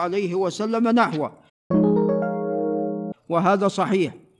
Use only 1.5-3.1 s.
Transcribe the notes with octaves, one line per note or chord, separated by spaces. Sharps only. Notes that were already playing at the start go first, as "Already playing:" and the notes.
F3 G#3 D#4 C#5
G#4
A#4
C#5
F5